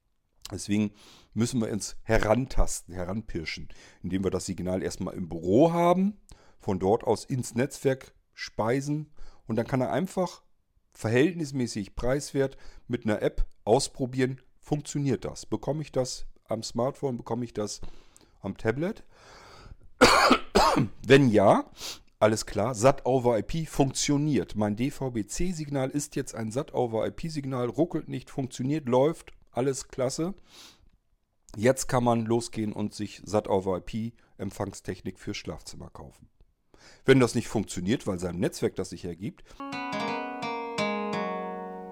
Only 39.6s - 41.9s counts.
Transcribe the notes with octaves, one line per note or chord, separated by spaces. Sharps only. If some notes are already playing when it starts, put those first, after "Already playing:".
Already playing: C#4
B3
G#3
A#3
B3
A#3
G#3
F#3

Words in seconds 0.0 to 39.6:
Deswegen müssen wir uns herantasten, heranpirschen, indem wir das Signal erstmal im Büro haben, von dort aus ins Netzwerk speisen und dann kann er einfach verhältnismäßig preiswert mit einer App ausprobieren, funktioniert das? Bekomme ich das am Smartphone, bekomme ich das am Tablet? Wenn ja, alles klar, SAT over IP funktioniert. Mein DVB-C-Signal ist jetzt ein SAT over IP-Signal, ruckelt nicht, funktioniert, läuft, alles klasse. Jetzt kann man losgehen und sich SAT over IP Empfangstechnik für Schlafzimmer kaufen. Wenn das nicht funktioniert, weil sein Netzwerk das sich ergibt,